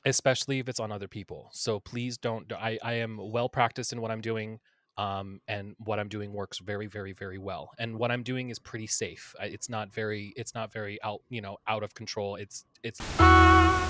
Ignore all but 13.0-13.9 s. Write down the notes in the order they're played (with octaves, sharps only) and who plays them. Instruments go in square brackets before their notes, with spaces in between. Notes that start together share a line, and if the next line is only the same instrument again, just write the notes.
[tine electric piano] E2 E4 E6 [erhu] F#4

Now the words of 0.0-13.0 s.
especially if it's on other people. So please don't. I, I am well practiced in what I'm doing, um, and what I'm doing works very, very, very well. And what I'm doing is pretty safe. It's not very. It's not very out. You know, out of control. It's it's